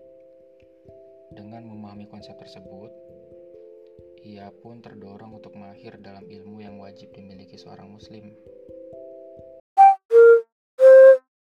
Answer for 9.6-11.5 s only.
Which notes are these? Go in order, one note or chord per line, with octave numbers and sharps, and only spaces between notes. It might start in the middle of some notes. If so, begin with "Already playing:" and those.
G5
A#4
C5